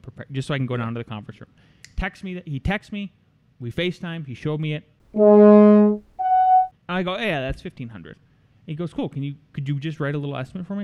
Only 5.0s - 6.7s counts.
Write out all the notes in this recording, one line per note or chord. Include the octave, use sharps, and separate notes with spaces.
G#3
F#5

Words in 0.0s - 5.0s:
prepare, just so I can go down to the conference room. Text me that he texts me. We Facetime. He showed me it.